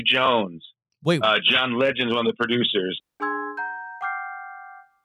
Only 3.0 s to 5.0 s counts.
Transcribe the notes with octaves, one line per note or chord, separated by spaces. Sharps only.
D4 G#4 G#5 C6 E6 G#6
F#5 A#5 G6
F#5 G5 D6 F6 G6 C7